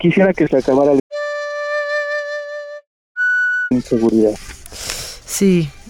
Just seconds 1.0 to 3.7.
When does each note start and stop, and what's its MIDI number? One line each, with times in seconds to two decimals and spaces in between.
1.11 2.77 74
3.17 3.66 90